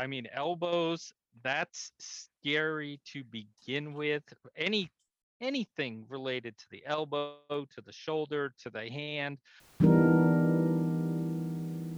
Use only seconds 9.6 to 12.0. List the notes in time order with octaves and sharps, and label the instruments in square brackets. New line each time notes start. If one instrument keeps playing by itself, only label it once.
[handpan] E3 G3 B3 D4 D#4 A#4